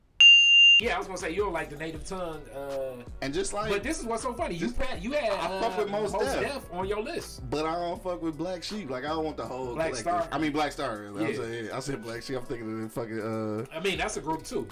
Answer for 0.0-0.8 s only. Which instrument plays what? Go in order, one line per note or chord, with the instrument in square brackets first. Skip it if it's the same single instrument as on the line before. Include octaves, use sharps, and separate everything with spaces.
[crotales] F7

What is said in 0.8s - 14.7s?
Yeah, I was gonna say you don't like the native tongue. Uh, And just like but this is what's so funny. You had you had I uh, fuck with Mos Def. Def on your list. But I don't fuck with Black Sheep. Like I don't want the whole Black collective. Star? I mean Black Star. Really. I'm Yeah. saying, yeah. I said Black Sheep. I'm thinking of the fucking uh I mean, that's a group too.